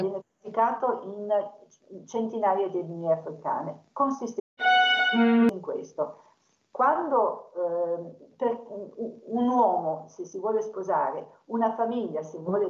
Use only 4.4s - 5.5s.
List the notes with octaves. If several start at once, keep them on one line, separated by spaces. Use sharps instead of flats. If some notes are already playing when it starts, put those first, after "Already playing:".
F#5
A#3